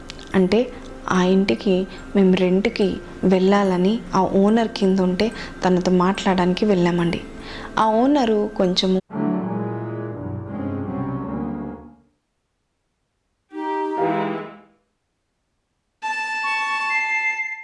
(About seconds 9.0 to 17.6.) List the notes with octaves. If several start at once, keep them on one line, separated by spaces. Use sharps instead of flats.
D3 E3 F#3 G3 A3
A#2 E3 G#3
B1 E2 G2
F1 G2 G#3 C4 C#4
B1 C3 F#3 G3 C4 C#4
D2 C#3 A#3
D#4 G4
E3 G#3 G4 F5
A5
C#6
C7